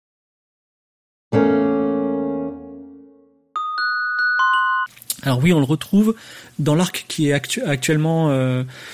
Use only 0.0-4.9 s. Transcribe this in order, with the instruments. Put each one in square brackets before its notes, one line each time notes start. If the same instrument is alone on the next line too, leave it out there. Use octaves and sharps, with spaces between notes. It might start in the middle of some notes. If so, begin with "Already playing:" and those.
[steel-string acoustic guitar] E2 A3 A#3 C#4
[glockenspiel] D#6
F#6
F#6
C6
F#7